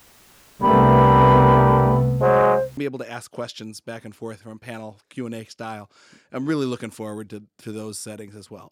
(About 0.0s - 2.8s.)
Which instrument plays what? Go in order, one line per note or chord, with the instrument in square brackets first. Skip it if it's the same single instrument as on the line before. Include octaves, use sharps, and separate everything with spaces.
[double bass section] C2 A3 B3 [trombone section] D4 G4 A#4 [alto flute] B5
[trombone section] F#3 G#3 [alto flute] C5